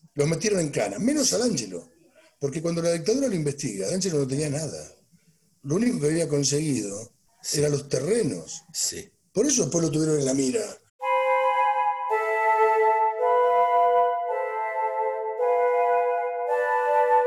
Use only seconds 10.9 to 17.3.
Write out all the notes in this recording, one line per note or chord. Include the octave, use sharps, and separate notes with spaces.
C5 G#5 B5
A4 E5 A5
B4 F5 B5
A4 C5 E5 A5
B4 F5 G#5
B4 D5 A5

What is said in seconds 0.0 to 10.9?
los metieron en cana, menos a D'Angelo. Porque cuando la dictadura lo investiga, D'Angelo no tenía nada. Lo único que había conseguido eran los terrenos. Sí. Por eso después lo tuvieron en la mira,